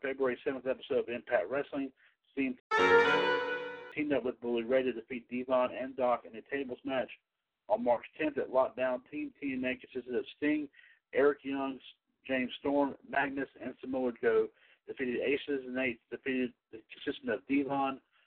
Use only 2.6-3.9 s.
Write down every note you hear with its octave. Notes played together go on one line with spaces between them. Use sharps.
A4
F#2 A#4
A#4
D3 F#3 B4